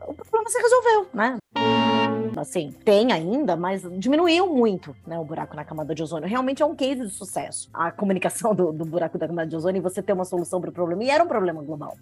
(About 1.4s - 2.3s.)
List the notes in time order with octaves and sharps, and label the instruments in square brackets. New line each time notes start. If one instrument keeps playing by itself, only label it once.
[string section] A#2 A3 [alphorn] C#4 [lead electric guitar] A#4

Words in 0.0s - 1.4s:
O problema se resolveu, né?